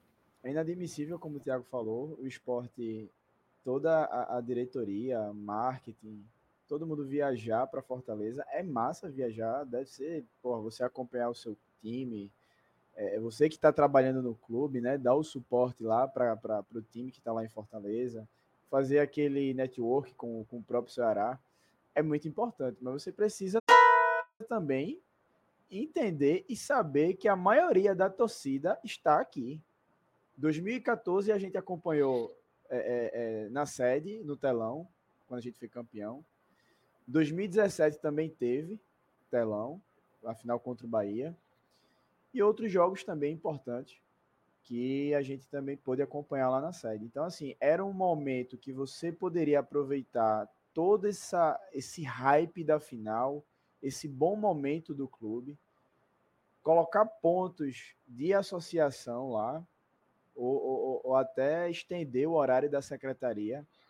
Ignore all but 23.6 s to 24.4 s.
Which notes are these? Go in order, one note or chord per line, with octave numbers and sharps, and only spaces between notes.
A#4 B4 E5 B5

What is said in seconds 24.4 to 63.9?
também entender e saber que a maioria da torcida está aqui. 2014 a gente acompanhou é, é, é, na sede, no telão, quando a gente foi campeão. 2017 também teve telão, a final contra o Bahia e outros jogos também importantes que a gente também pôde acompanhar lá na sede. Então, assim, era um momento que você poderia aproveitar todo essa, esse hype da final, esse bom momento do clube, colocar pontos de associação lá, ou, ou, ou até estender o horário da secretaria